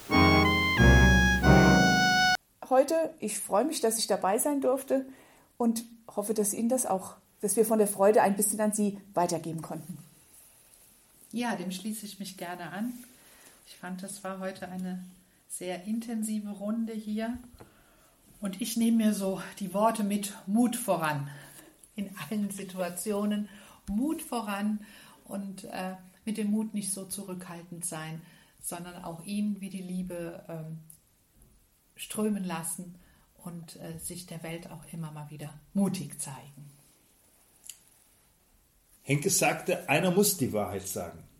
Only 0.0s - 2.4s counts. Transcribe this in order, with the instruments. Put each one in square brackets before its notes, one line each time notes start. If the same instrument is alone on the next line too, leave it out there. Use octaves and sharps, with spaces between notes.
[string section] F2 C3 D#3 G#3 [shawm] C#6
[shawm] C6
[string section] C2 A#2 F#3 [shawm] G#5
[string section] C#2 C3 D#3 F#3 [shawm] F#5